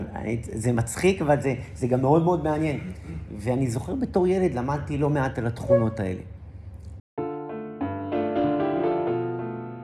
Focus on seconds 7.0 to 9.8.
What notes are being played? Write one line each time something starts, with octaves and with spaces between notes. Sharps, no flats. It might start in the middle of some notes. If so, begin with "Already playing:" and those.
D3 F4 A4
A3
G2
A3 D4 F4
D4 F4
D3
E4 G4
F3
F4 A4
B2 F4 A4
A3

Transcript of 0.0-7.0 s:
זה מצחיק, אבל זה, זה גם מאוד מאוד מעניין. ואני זוכר בתור ילד, למדתי לא מעט על התכונות האלה.